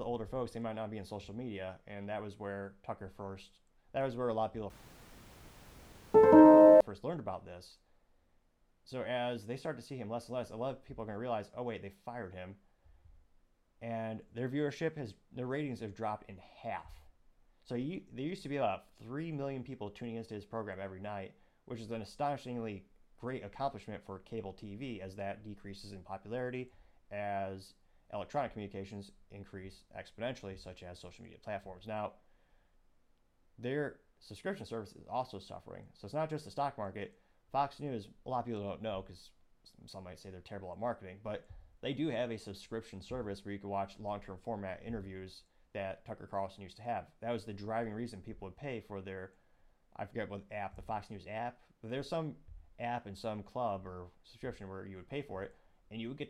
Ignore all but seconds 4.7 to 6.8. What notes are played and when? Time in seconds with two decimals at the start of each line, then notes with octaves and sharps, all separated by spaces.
6.14 A4
6.23 C5
6.32 D#4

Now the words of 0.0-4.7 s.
older folks, they might not be in social media. And that was where Tucker first, that was where a lot of people